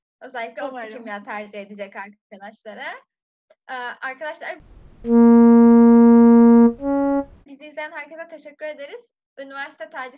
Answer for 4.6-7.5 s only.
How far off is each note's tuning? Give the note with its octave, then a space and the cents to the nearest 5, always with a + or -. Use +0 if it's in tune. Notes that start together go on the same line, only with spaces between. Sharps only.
A#3 +5
C#4 +10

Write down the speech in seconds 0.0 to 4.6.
Özellikle Umarım. kimya tercih edecek arkadaşlara. Ee, arkadaşlar